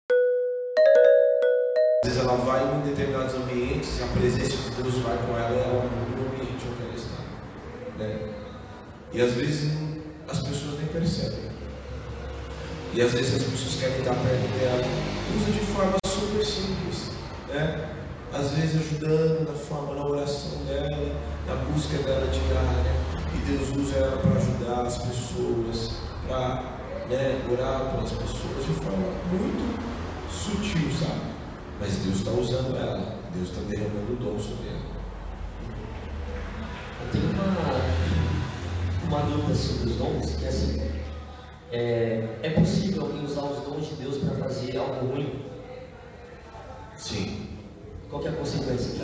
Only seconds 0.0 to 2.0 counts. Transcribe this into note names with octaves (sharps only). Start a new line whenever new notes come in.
B4
D#5
C#5
B4
C#5
B4
D#5